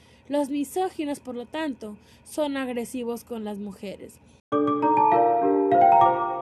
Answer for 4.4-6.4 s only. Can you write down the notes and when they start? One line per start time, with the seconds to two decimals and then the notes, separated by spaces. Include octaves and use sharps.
4.52 D4 A4 D5 D6
4.67 D6
4.82 D#4 A4 D5 A#5
4.97 A5
5.12 F4 A#4 D5 F5
5.42 D4 G4 A#4
5.72 F4 C5 F5
5.81 G5
5.92 A#5
6.01 F4 C5 D6